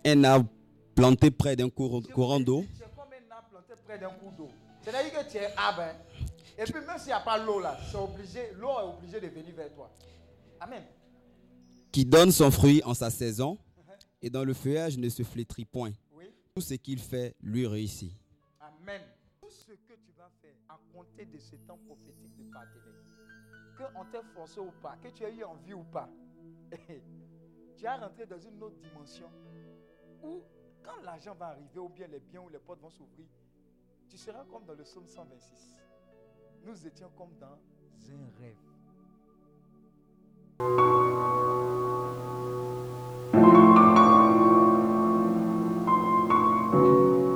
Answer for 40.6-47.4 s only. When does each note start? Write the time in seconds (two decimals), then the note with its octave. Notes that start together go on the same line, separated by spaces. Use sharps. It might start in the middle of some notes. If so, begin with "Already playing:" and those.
Already playing: B2 C6
40.78 C#6
43.33 A2 F3 A3
43.43 C6
43.55 C#6
43.76 D6
43.96 C#6
45.87 C6
46.30 C#6
46.72 C#3 F#3 B3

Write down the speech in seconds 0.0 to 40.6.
un arbre planté près d'un courant, courant d'eau C'est comme un arbre planté près d'un cours d'eau. C'est-à-dire que tu es arbre. hein. Et puis même s'il n'y a pas l'eau là, c'est obligé, l'eau est obligée de venir vers toi. Amen. qui donne son fruit en sa saison et dont le feuillage ne se flétrit point. Oui. Tout ce qu'il fait lui réussit. Amen. Tout ce que tu vas faire à compter de ce temps prophétique de partenaire, qu'on t'ait forcé ou pas, que tu aies eu envie ou pas, tu vas rentrer dans une autre dimension où, quand l'argent va arriver, ou bien les biens ou les portes vont s'ouvrir, tu seras comme dans le psaume 126. Nous étions comme dans un rêve.